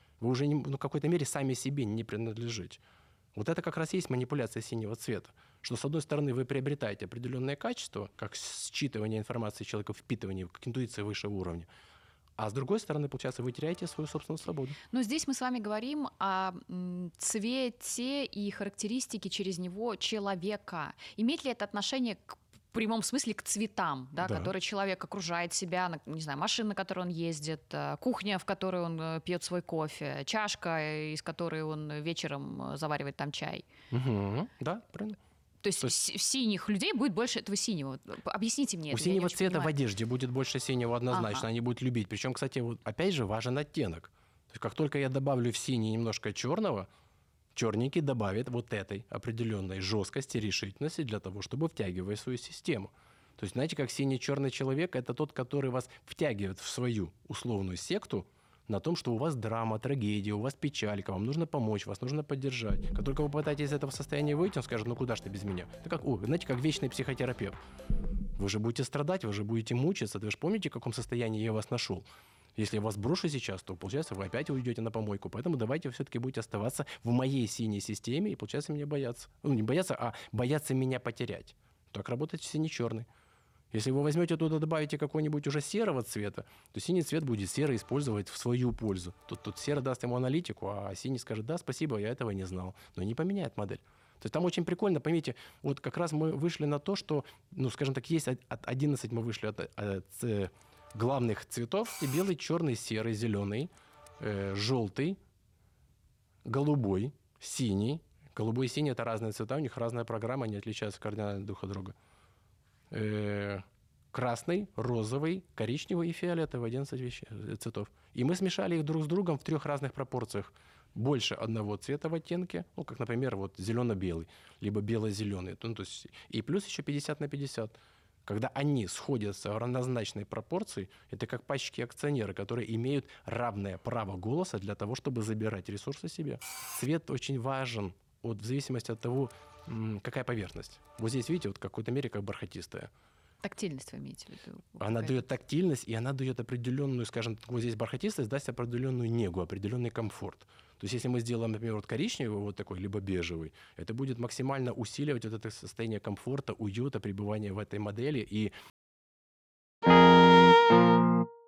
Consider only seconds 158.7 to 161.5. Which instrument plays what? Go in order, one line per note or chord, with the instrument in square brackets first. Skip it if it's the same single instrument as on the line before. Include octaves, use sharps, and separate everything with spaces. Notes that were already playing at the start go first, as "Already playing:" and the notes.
[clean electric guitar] F2 G#4 [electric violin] A#4
[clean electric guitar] A#2 F3